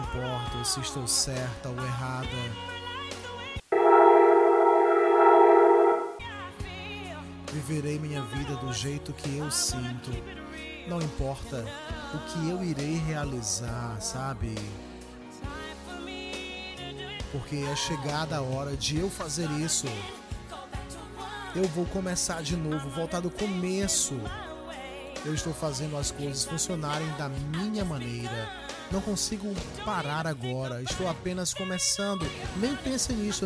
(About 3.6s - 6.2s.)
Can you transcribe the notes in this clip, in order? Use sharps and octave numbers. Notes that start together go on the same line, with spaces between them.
F4 G4 G#4 A#4 E5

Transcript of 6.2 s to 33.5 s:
Viverei minha vida do jeito que eu sinto. Não importa o que eu irei realizar, sabe? Porque é chegada a hora de eu fazer isso eu vou começar de novo, voltar do começo. Eu estou fazendo as coisas funcionarem da minha maneira. Não consigo parar agora, estou apenas começando. Nem pense nisso,